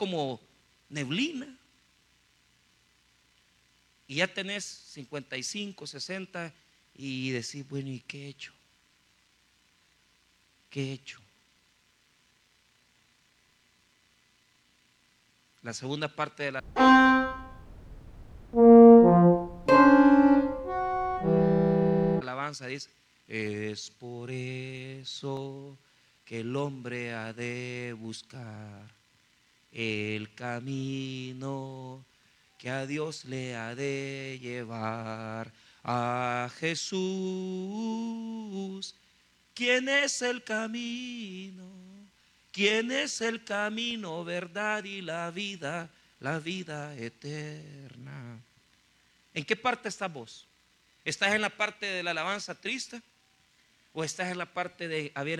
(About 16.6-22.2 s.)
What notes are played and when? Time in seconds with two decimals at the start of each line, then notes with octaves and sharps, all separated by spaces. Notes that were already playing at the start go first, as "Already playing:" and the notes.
16.77 C4
18.56 A#3
19.03 F3
19.68 C#4 D4 C5
20.66 F#4
21.20 E3 G3